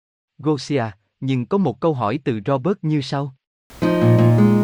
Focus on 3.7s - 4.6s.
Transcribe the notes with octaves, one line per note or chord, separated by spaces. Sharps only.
F3 D#4
A#2
A#2
G#3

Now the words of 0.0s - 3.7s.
Gosia, nhưng có một câu hỏi từ Robert như sau.